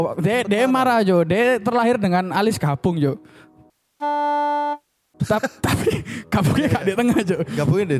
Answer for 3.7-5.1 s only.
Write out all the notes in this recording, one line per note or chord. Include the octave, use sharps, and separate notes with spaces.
D4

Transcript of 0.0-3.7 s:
dia dia marah jo. Dia terlahir dengan alis gabung jo.